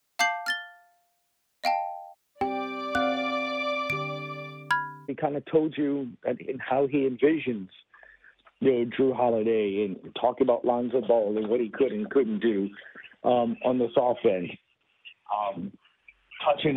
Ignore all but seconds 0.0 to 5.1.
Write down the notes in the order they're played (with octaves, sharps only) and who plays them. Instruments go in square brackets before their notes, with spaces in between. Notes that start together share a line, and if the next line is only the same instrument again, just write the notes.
[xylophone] F5 A5 D6 G6 C7 F#7
F6 A6 G7
D#5 F5 G5 A5
[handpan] C4 G4 [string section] D5 D6 [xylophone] G5
[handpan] C4 F5 F#5 [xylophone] F#6
[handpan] D3 G4 [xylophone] D7
[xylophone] B5 F6 G#6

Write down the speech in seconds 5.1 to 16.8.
he kind of told you and, and how he envisions you know, Jrue Holiday and talk about Lonzo Ball and what he could and couldn't do um, on this offense. Um, touching